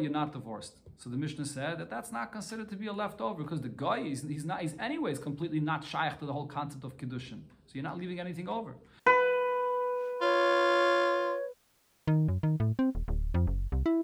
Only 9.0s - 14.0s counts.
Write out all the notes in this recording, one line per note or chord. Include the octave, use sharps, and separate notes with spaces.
B4
F4 C#5
D#3
F#2
D#3
A2
C4
D#1
D1
F2
F#1
C2
E4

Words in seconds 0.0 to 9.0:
you're not divorced. So the Mishnah said that that's not considered to be a leftover because the guy is he's not he's anyways completely not shaykh to the whole concept of kiddushin. So you're not leaving anything over.